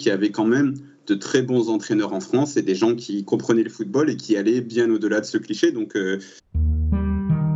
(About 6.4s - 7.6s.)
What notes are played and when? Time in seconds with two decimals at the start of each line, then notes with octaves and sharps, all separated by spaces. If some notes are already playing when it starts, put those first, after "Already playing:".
6.54 D#2
6.92 G3
7.29 D#3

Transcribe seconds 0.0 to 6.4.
qu'il y avait quand même de très bons entraîneurs en France et des gens qui comprenaient le football et qui allaient bien au-delà de ce cliché. Donc, euh,